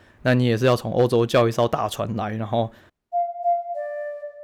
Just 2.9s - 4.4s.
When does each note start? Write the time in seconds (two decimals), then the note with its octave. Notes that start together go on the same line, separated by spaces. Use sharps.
3.12 F5
3.43 F5
3.74 D5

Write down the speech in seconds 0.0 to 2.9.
那你也是要从欧洲叫一艘大船来，然后，